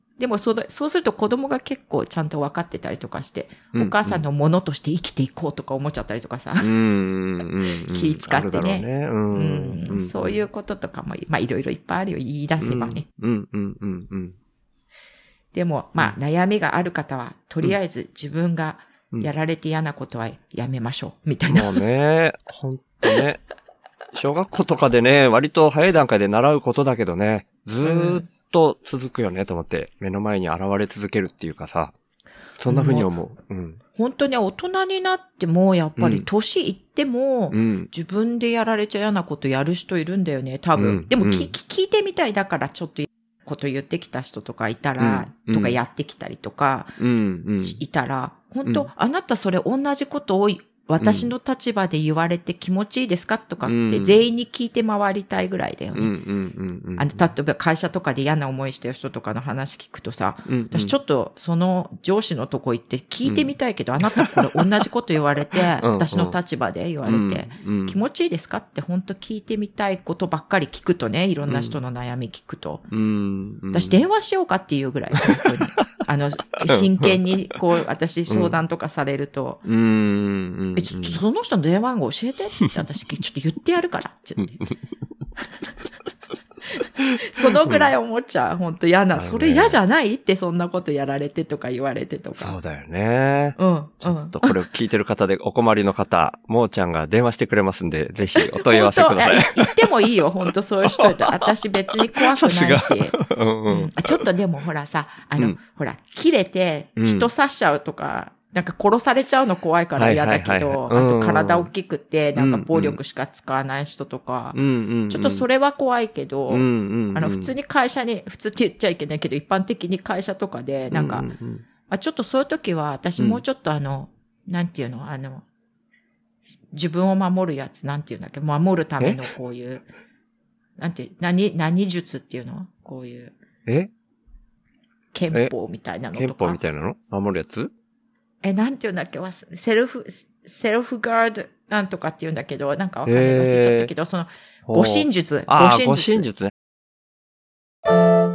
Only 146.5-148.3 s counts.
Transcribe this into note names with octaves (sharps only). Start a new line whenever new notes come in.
F3 A4 D5 E5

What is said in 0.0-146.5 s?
でもそうだそうすると子供が結構ちゃんと分かってたりとかして、うんお母さんのものとして生きていこうとか思っちゃったりとかさ。うん、うん、うんうん。気使ってねあるだろうね。う。うんんそういうこととかも、まあいろいろいっぱいあるよ、言い出せばね。うん、うん、うん、うん。でも、まあ悩みがある方は、とりあえず自分がやられて嫌なことはやめましょう、みたいな。もうね、ほんとね。小学校とかでね、割と早い段階で習うことだけどね、ずーっと続くよねと思って、目の前に現れ続けるっていうかさ、そんな風に思う。うん。本当に大人になっても、やっぱりうん年いっても、うん。自分でやられちゃ嫌なことやる人いるんだよね、多分。うんでも、うんき聞いてみたいだからちょっとこと言ってきた人とかいたら、うんとかやってきたりとか。いたら、本当、うんあなたそれ同じことを私の立場で言われて気持ちいいですか？とかってうん全員に聞いて回りたいぐらいだようん。うん。ね。うん。うん。あの、例えば会社とかで嫌な思いしてる人とかの話聞くとさ、うん、私ちょっとその上司のとこ行って聞いてみたいけど、あなたこれ同じこと言われて、 うん私の立場で言われて、うん、気持ちいいですか？って本当聞いてみたいことばっかり聞くとね、いろんな人の悩み聞くと。うん。うん。私電話しようかっていうぐらい、本当に。あの、真剣にこう、私相談とかされると、うん。うん。え、ちょっとその人の電話番号教えてって言って、私、ちょっと言ってやるからって言って。そのぐらい思っちゃう。本当嫌な。それ嫌じゃないってそんなことやられてとか言われてとか。そうだよね。うん。ちょっとこれを聞いてる方でお困りの方、もーちゃんが電話してくれますんで、ぜひお問い合わせください。言ってもいいよ、本当そういう人と。私別に怖くないし。うんううんちょっとでもほらさ、あの、うんほら、切れてうん人刺しちゃうとか、なんか殺されちゃうの怖いから嫌だけはいど、あと体大きくて、なんか暴力しか使わない人とか。ちょっとそれは怖いけど。あの、普通に会社に、普通って言っちゃいけないけど、一般的に会社とかで、なんか、あ、ちょっとそういう時は、私もうちょっとあの、なんていうの、あの、自分を守るやつ、なんていうんだっけ、守るためのこういう、なんて、何、何術っていうの？こういう、え？憲法みたいなのとか。憲法みたいなの？守るやつ？え、なんていうんだっけわすセルフ、セルフガードなんとかっていうんだけど、なんかわかんない忘れちゃったけど、その、護身術、護護身術。身術ね。